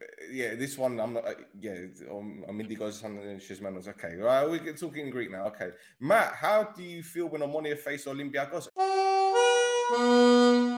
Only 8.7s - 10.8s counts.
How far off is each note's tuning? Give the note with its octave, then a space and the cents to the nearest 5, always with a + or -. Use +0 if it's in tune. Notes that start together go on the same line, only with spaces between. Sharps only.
G4 -30
B4 -35
B3 -25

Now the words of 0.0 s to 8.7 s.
yeah, this one I'm not. Uh, yeah, um, I'm Indigo's Shizmanos. Okay, Right, we're talking Greek now. Okay, Matt, how do you feel when Omonia face Olympiacos?